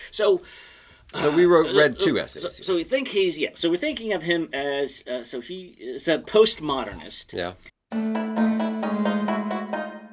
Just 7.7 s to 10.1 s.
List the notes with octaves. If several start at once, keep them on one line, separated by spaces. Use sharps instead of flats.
A3 D4
D4 E4
A3 D#4 F4
D4 E4
G#3 C#4 D#4
D#4 F4
E4 F#4
E4 F#4
D#4 F4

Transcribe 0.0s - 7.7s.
So So we wrote read two uh, essays. So, so we think he's yeah. So we're thinking of him as uh, so he is a postmodernist. Yeah.